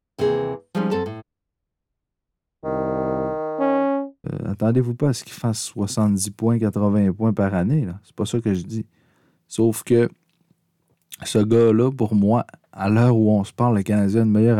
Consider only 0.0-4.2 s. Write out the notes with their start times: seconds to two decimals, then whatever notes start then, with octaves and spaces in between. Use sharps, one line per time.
0.18 D#2 C3 E3 A#3 G#4
0.75 F3 G3 G#3 C4 C#4 D#4
0.91 F#2 C4 A4 A5
1.06 A2
2.64 C2 D#3
3.59 C#4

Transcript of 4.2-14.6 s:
Attendez-vous pas à ce qu'il fasse 70 points, 80 points par année. C'est pas ça que je dis. Sauf que ce gars-là, pour moi, à l'heure où on se parle, le Canadien a le meilleur